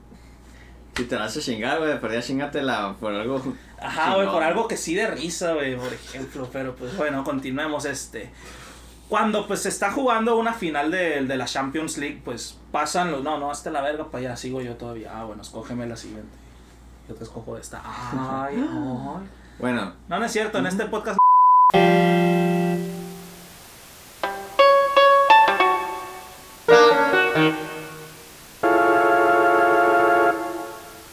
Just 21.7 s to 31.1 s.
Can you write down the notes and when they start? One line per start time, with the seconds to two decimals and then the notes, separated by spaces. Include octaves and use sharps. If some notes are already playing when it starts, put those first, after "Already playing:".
21.74 F3 G3
24.23 G3
24.59 C#5
24.97 C#5
25.30 A5
25.48 G3
25.60 F#4
26.68 A#3 D4 A#4
26.91 C#4
27.13 F#4
27.35 D#3
28.63 E4 F4 G#4 A4 C#5 F5